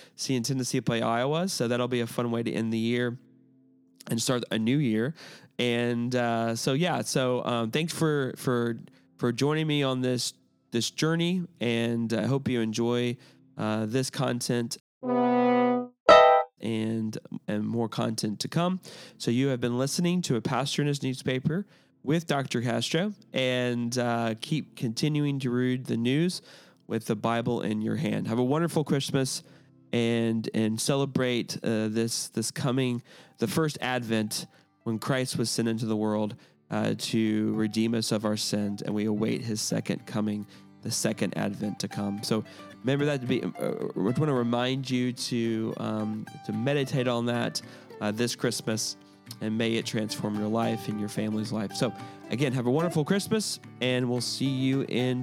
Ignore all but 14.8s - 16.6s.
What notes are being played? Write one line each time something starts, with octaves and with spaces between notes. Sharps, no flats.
C3 B3
A4 B4 D#5 E5 G5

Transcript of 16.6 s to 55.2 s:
and and more content to come. So you have been listening to a pastor in his newspaper with Dr. Castro, and uh, keep continuing to read the news with the Bible in your hand. Have a wonderful Christmas and and celebrate uh, this this coming the first Advent when Christ was sent into the world uh, to redeem us of our sins, and we await His second coming, the second Advent to come. So remember that to be. Uh, I want to remind you to um, to meditate on that uh, this Christmas, and may it transform your life and your family's life. So again, have a wonderful Christmas, and we'll see you in